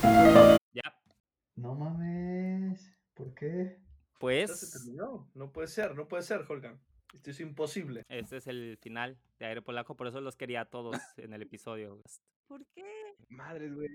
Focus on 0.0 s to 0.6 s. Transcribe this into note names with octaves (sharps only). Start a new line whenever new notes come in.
A2 F5
F5
E3
D#5
A2 D5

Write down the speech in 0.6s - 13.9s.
Ya. No mames. ¿Por qué? Ya se Pues terminó. No puede ser, no puede ser, Holgan. Esto es imposible. este es el final de Aire Polaco, por eso los quería a todos en el episodio. ¿Por qué? Madres, güey.